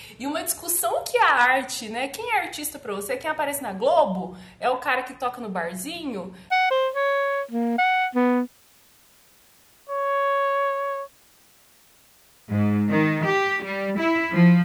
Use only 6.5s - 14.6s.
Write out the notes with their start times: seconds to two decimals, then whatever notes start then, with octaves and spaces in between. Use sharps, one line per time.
6.51 F#5
6.71 C5
6.94 C#5
7.51 A#3
7.78 F#5
8.15 B3
9.90 C#5
12.50 G#2
12.89 D#3
13.26 G4
13.64 G3
13.99 E4
14.33 F3